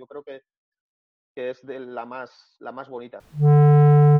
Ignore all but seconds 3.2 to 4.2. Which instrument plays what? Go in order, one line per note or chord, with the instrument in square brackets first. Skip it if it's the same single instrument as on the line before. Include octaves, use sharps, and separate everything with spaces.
[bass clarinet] D3